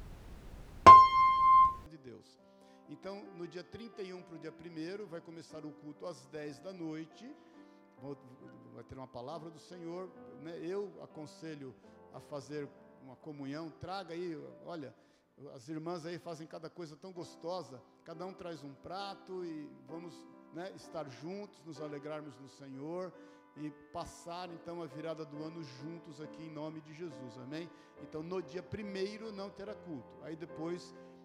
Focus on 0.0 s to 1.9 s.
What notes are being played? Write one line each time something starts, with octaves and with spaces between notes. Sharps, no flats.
C6